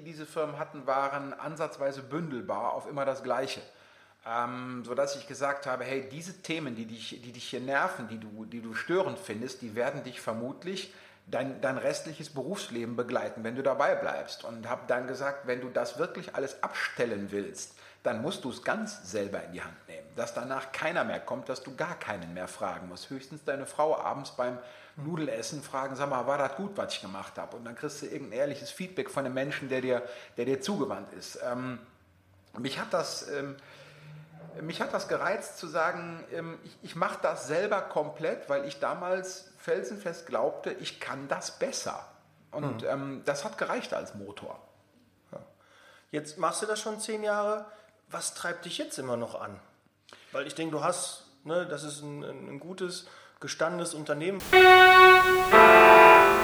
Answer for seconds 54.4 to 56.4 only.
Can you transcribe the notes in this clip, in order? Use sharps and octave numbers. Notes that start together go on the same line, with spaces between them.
F#4
B2 E3 F3 G3 A3 B3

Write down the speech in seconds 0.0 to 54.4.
diese Firmen hatten, waren ansatzweise bündelbar auf immer das Gleiche. Ähm, sodass ich gesagt habe, hey, diese Themen, die dich, die dich hier nerven, die du, die du störend findest, die werden dich vermutlich dein, dein restliches Berufsleben begleiten, wenn du dabei bleibst. Und habe dann gesagt, wenn du das wirklich alles abstellen willst, dann musst du es ganz selber in die Hand nehmen. Dass danach keiner mehr kommt, dass du gar keinen mehr fragen musst. Höchstens deine Frau abends beim Nudelessen fragen, sag mal, war das gut, was ich gemacht habe? Und dann kriegst du irgendein ehrliches Feedback von einem Menschen, der dir, der dir zugewandt ist. Ähm, mich hat das... Ähm, mich hat das gereizt zu sagen, ähm, ich, ich mache das selber komplett, weil ich damals felsenfest glaubte, ich kann das besser. Und ähm, das hat gereicht als Motor. Jetzt machst du das schon zehn Jahre. Was treibt dich jetzt immer noch an? Weil ich denke, du hast, ne, das ist ein, ein gutes, gestandenes Unternehmen,